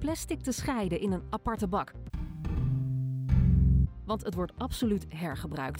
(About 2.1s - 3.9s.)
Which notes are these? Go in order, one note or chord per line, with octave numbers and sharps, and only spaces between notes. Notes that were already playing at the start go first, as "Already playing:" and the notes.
D#3
D#2
C3
C2 F2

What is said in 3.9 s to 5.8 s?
Want het wordt absoluut hergebruikt.